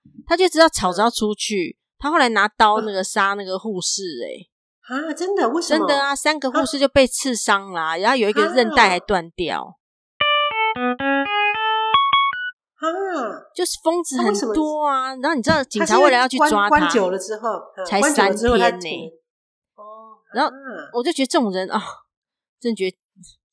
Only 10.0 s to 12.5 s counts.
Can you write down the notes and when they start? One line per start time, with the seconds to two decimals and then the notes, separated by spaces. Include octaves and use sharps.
10.21 D5
10.51 A4
10.76 B3
11.00 C#4
11.25 G#4
11.54 A4
11.94 C#6
12.13 C#6
12.33 F#6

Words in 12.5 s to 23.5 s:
啊，就是疯子很多啊！然后你知道，警察为了要去抓他，关久了之后才三天呢、欸。哦，然后我就觉得这种人啊，真觉得。